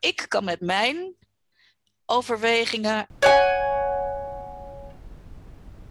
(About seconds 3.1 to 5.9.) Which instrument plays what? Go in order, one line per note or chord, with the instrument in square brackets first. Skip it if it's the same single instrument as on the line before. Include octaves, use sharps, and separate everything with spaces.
[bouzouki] C#5 F#5 G#5